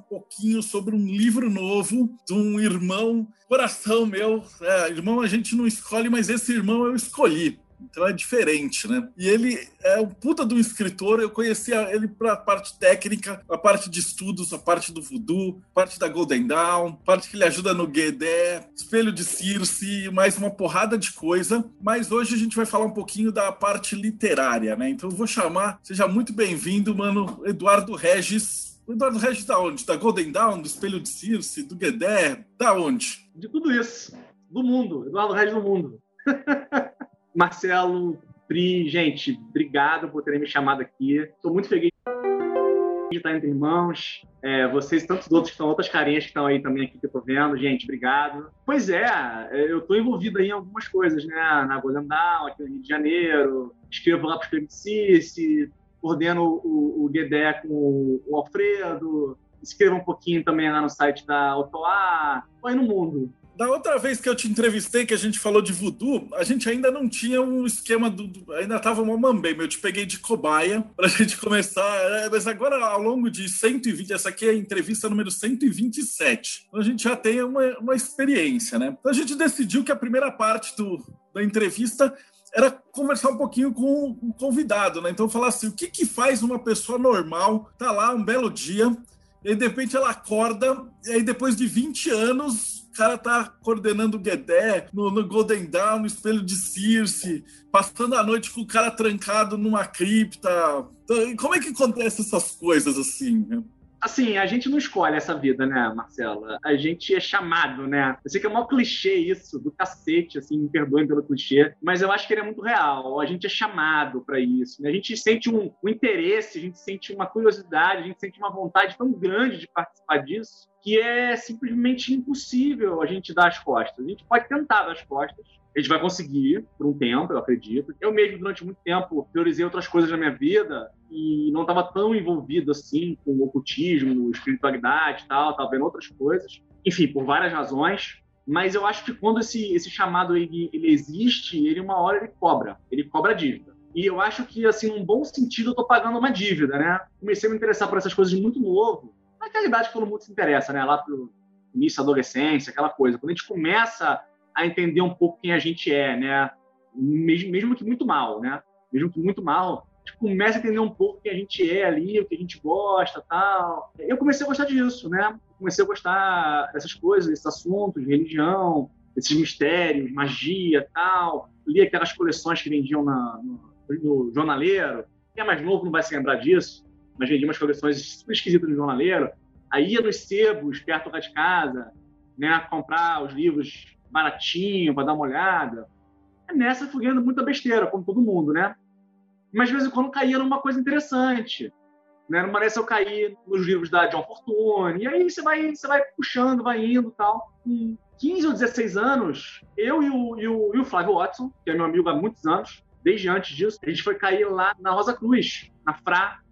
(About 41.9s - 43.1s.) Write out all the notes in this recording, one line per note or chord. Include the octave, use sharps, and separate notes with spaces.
B3
G4
F4
C5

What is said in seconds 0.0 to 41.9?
pouquinho sobre um livro novo de um irmão, coração meu. É, irmão a gente não escolhe, mas esse irmão eu escolhi. Então é diferente, né? E ele é um puta um escritor. Eu conhecia ele para a parte técnica, a parte de estudos, a parte do voodoo, parte da Golden Dawn, parte que ele ajuda no Guedé, Espelho de Circe, mais uma porrada de coisa. Mas hoje a gente vai falar um pouquinho da parte literária, né? Então eu vou chamar, seja muito bem-vindo, mano, Eduardo Regis. O Eduardo Regis da onde? Da Golden Dawn, do Espelho de Circe, do Guedé? Da onde? De tudo isso. Do mundo. Eduardo Regis do mundo. Marcelo, Pri, gente, obrigado por terem me chamado aqui. Estou muito feliz